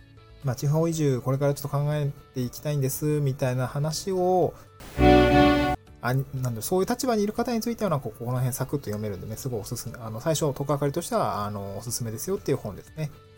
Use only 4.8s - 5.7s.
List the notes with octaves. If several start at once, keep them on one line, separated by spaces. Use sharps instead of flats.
B1 B2 F#3 D4 F#4
C#2 B2 F#3 D4 F#4